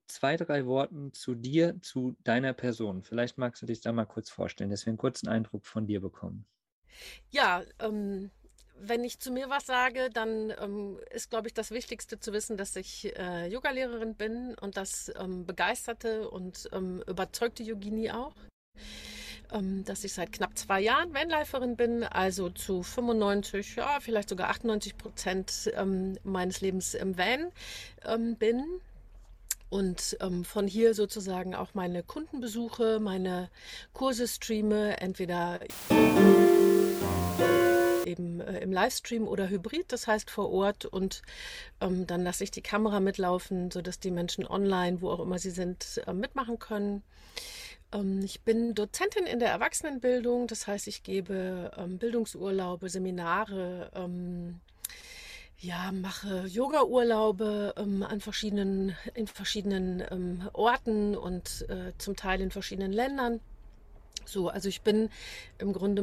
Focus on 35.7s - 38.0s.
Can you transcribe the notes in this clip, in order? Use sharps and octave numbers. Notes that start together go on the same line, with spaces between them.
D#2 C3 A3 D#4 C#5 A5
G3 A3 F4
F2
F4 B4 C#5